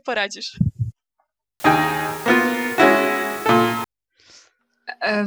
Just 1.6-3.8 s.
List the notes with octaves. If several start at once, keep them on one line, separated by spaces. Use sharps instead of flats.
D#2 D#4 G#4 G5
A#3 B3 F4
G#3 C#4 E4 F#4
A#2 A4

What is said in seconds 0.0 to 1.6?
poradzisz.